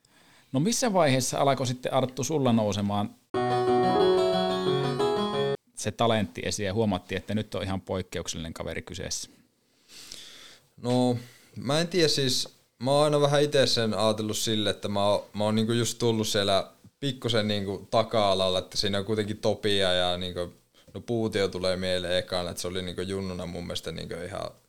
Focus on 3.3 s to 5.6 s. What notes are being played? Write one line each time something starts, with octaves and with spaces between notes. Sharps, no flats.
B2 F#4
B3
B2 F#4
F#4
F#3
E4
G#4
F#3 F#4
E4
F#3
C#4
C#3 F#4
B3
E4 G#4
G#3
C#3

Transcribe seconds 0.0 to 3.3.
No missä vaiheessa alkoi sitten Arttu sulla nousemaan